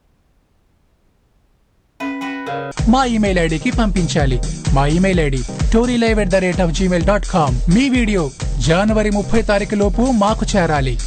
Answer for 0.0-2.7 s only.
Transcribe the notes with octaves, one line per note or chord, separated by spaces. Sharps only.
C#4 B4 E5 F#5
F#4 B4 F#5 G5
C#3 A#4 D5 F5